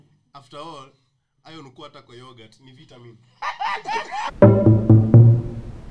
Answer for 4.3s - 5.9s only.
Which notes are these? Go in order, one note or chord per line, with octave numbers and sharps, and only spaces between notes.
A2 G3
A2
A2
A#2